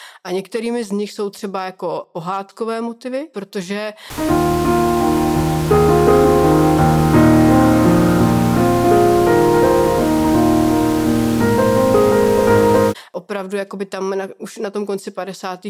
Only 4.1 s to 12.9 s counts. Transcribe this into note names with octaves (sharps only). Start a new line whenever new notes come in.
D#4
D#2 F4
A#3 F4
D#3
D#2
D#2 G#4
F4
C4 G#4
F4
D#3
D#2
A#2 D#4
C4
F3
A#2
C4 F4
F4
G#3 G#4
D#3 A#4
A#4
D#2 C5
F4
A#3 D#4
D#4
A#2 F4
A#3
A#2
G#2 A#4
C5
C4
G#4
G#3 A#4
C5
G#2 A#4
C5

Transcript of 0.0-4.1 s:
A některými z nich jsou třeba jako pohádkové motivy, protože